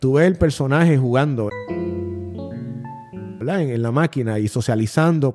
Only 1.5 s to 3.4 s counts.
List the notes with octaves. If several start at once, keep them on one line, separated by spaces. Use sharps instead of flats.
G#2 B4 B6
F#2 F3 G#3 E4 F4
A3 C#4
A#2 C#3
A5
G#2 F#3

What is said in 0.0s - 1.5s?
Tú ves el personaje jugando.